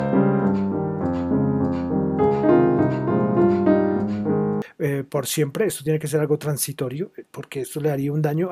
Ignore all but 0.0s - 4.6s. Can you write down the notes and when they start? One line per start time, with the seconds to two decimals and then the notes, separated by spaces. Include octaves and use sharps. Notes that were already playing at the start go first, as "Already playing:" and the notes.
Already playing: C#2 C5
0.13 C#3 G3
0.42 G2
0.72 D#3 G3
1.01 F2
1.31 C#3 G#3
1.60 F2
1.90 D#3 G3
2.19 C#2 G#4
2.43 D#4
2.49 C3 D#3 F4
2.78 C2 D#4
3.07 A#2 F3 G#3 F4
3.37 G2 F4
3.66 G3 D#4
3.96 G#2
4.25 D#3 G#3